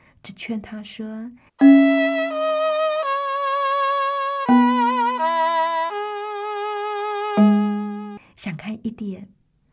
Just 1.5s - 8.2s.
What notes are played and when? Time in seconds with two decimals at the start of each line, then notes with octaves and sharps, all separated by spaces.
1.61 C#4 E5
2.33 D#5
3.05 C#5
4.48 B3 B4
5.21 E4
5.93 G#4
7.37 G#3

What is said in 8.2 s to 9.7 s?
想开一点，